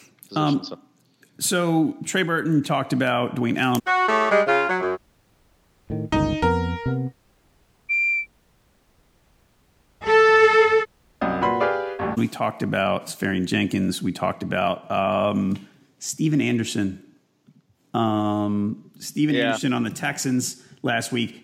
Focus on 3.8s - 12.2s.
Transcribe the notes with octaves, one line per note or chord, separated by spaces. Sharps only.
F#4
A3 E4 G4 G#4 C#5
G3 G#3
C#3 F4
F#3
F#2
A2 D#3
G1 C#2 D#3 D#4
F2 B3 A#4
C3 B3
D7
A4
C2 F#2 G3 D#5
A#2 F#4 B4 B5 C6
G4 G#4 B4 D5 F5
A1 D2 G2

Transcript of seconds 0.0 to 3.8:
position. Um, so. So Trey Burton talked about Dwayne Allen.